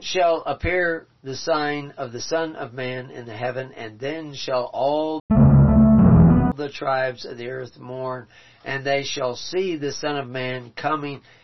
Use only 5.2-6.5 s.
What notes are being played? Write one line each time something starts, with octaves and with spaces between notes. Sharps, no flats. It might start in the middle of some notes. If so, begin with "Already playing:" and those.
A3
C#2 C#3 B3
A3
E1 E2 B2 F#3
E3
B3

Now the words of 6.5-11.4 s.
the tribes of the earth mourn, and they shall see the Son of Man coming